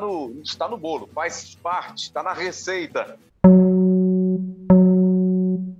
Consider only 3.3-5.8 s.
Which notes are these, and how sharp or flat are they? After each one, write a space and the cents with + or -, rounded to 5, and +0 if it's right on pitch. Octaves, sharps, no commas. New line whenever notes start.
F#3 +5
F#3 +0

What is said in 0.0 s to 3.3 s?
no, está no bolo, faz parte, está na receita